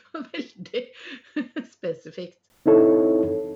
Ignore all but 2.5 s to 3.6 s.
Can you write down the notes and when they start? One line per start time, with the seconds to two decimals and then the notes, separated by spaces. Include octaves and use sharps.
2.66 C4 D#4 E4 A4 C#5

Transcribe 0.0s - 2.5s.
Veldig spesifikt.